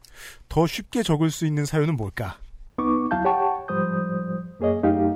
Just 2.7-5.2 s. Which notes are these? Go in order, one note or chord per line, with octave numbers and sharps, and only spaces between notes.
C2 B3 D#4 C#6 D6
D2 F#3 E4 F5 A5 G6
G4 C#5 F#5 G5 A5 C#6
G#2 F3 G3 C5 D#6 G6
F#2 A#3 G#4 C#5 D#5
F#2 A3 D#4 G4 F5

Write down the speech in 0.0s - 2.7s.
더 쉽게 적을 수 있는 사유는 뭘까?